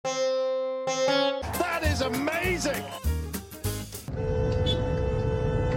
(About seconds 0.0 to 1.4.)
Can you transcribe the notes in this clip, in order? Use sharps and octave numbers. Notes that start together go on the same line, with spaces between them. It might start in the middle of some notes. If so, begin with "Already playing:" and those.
C4
C4
C#4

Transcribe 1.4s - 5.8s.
That is amazing.